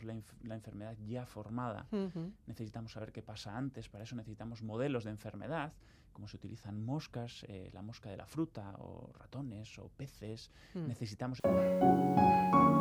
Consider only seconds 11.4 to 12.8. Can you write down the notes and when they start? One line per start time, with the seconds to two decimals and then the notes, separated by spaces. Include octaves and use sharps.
11.44 F#2 C#5
11.81 C#3 F#3 C#4 F#5
12.17 F#2 G#5
12.53 D#3 A#3 C#4 C#6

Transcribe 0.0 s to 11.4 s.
la, enfermedad ya formada. Necesitamos saber qué pasa antes, para eso necesitamos modelos de enfermedad, como se utilizan moscas, eh, la mosca de la fruta, o ratones, o peces. Mm. Necesitamos